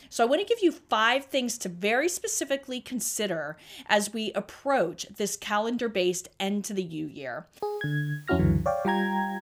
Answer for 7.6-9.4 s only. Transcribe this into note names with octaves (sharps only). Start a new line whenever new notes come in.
G#4
D3 G#6
F2 C#4 E4 F#4 F6 A#6
C#2 F#2 D3 E3 F#3
C#5 D5 F5 G5
G3 F4 G5 A#5 G#6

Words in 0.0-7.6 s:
So, I want to give you five things to very specifically consider as we approach this calendar based end to the new year.